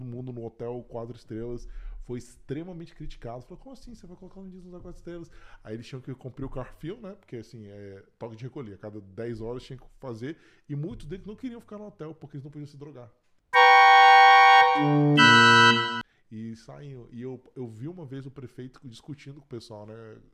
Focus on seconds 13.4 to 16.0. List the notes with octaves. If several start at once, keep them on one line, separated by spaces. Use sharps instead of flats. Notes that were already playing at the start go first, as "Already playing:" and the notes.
B4 G5 A#5 C#6
D3
A#2 B5 E6 F#6 G6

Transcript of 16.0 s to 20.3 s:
e saem. E eu, eu vi uma vez o prefeito discutindo com o pessoal, né?